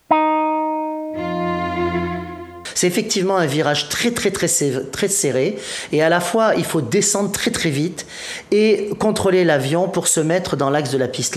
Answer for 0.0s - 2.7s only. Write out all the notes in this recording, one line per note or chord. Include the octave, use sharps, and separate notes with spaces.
D#4
F2 F4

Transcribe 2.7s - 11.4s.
C'est effectivement un virage très très très très, très et à la fois il faut descendre très très vite et contrôler l'avion pour se mettre dans l'axe de la piste.